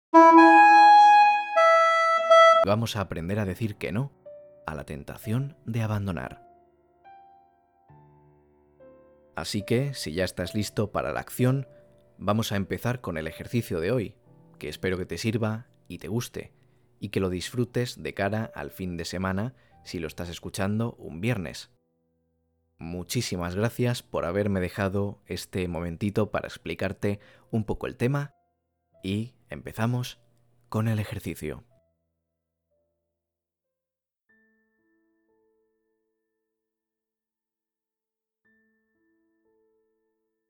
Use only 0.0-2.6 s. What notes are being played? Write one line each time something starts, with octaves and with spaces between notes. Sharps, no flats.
E4
G#5
E5
E5